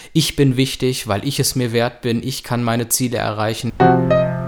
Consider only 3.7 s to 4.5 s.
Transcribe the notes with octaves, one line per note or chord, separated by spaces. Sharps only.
C3 F3 F#4
D#5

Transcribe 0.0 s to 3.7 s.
Ich bin wichtig, weil ich es mir wert bin. Ich kann meine Ziele erreichen.